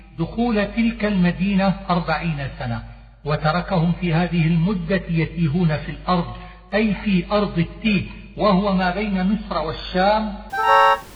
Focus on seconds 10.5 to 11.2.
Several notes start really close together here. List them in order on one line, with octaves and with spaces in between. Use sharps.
G5 A4 A#5 C#5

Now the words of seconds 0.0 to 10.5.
دخول تلك المدينة أربعين سنة وتركهم في هذه المدة يتيهون في الأرض أي في أرض التيه وهو ما بين مصر والشام